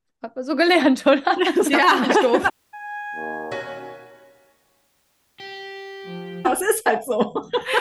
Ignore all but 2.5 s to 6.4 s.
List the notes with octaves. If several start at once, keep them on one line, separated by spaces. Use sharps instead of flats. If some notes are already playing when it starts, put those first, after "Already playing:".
G#5
D#2
C#4 F#4 G#5
G4
F3